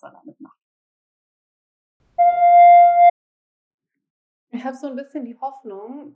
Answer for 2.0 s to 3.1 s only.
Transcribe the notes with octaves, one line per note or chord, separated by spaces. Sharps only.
F5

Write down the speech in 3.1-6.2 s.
Ich habe so ein bisschen die Hoffnung,